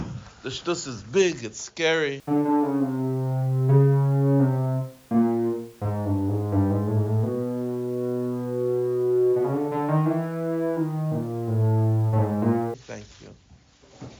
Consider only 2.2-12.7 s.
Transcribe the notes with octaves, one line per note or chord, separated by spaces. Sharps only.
D3
D3
C#3
C3
C#3
C3
A#2
G#2
G2
G#2
G2
G#2
A2
G#2
A2
B2
B2
C#3
D3
D3
D#3
E3
D#3
A#2
A2
A2
G#2
A#2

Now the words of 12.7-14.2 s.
Thank you.